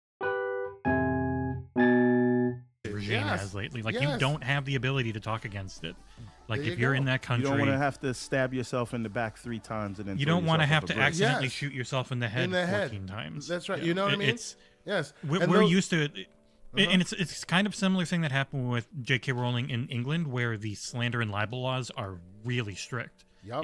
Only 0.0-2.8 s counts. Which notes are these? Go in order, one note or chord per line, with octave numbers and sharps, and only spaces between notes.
G4 B4
A1 F2 C3 G#5
B2 G#5 A6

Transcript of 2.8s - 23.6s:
this regime yes, has lately. Like you don't have the ability to talk against it. Like There if you you're go. in that country, You don't want to have to stab yourself in the back three times and then you don't want to have to accidentally Yes. shoot yourself in the head in the head 14 times. That's right. You know what I mean? It's yes. we're, we're those- used to it. And it's it's kind of similar thing that happened with J.K. Rowling in England, where the slander and libel laws are really strict, Yup.